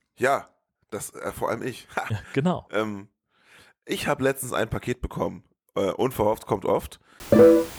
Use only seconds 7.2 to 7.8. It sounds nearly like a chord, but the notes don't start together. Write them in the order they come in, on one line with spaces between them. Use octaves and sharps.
D5 E4 B4